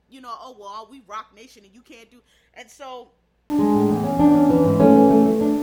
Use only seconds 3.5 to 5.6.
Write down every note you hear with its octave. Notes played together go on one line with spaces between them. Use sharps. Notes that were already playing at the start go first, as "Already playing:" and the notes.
Already playing: D4
G#3
A2
E2
C#4
E2 D4
C#4
E3
G#2
A3 C#4
E3
A3
A3
D4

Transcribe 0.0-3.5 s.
You know, oh well, we Roc Nation and you can't do. And so